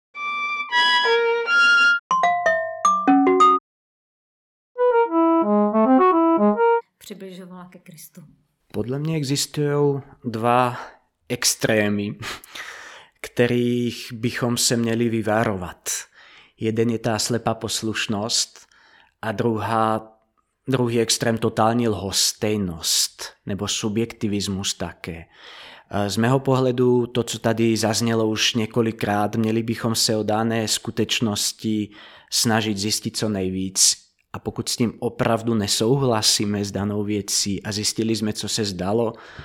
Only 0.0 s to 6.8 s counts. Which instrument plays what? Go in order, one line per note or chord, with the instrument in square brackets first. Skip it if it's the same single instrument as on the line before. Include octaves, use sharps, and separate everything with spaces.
[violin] D6
B5 G#6
A#4
F6 G#6
[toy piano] C6
F5
E5
D6
C#4
F#4
D#6
[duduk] B4
A#4
E4
G#3
A3
C4
F#4
E4
G#3
A#4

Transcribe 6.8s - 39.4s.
přibližovala ke Kristu? Podle mě existují dva extrémy, kterých bychom se měli vyvarovat. Jeden je ta slepá poslušnost a druhá, druhý extrém totální lhostejnost nebo subjektivismus také. Z mého pohledu to, co tady zaznělo už několikrát, měli bychom se o dané skutečnosti snažit zjistit co nejvíc a pokud s tím opravdu nesouhlasíme s danou věcí a zjistili jsme, co se zdalo,